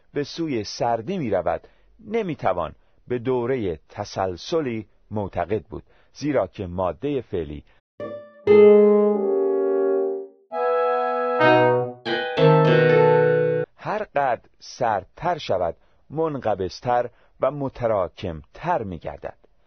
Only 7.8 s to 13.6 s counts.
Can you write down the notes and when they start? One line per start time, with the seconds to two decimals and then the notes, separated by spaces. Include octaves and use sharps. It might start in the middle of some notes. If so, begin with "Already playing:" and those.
8.00 D5
8.47 G#3 G#4 A4
9.14 A#3 C#4 G4
10.53 B3 E5 G#5
11.40 B2 D#4
12.06 B4 D#5 G5 G#5
12.37 D#3 C4 E5 A5
12.65 B2 D#5
12.89 A4